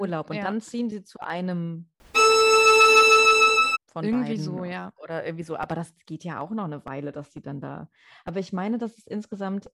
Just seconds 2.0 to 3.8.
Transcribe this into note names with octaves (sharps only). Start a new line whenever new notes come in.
A4 E6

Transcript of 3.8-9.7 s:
von Irgendwie beiden. so, ja. Oder irgendwie so. Aber das geht ja auch noch eine Weile, dass die dann da. Aber ich meine, das ist insgesamt